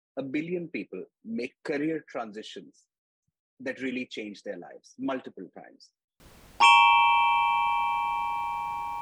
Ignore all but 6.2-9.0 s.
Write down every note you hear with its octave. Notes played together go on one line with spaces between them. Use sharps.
G#5 A#5 C#6 D7 E7 G7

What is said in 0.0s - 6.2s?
a billion people make career transitions that really change their lives multiple times.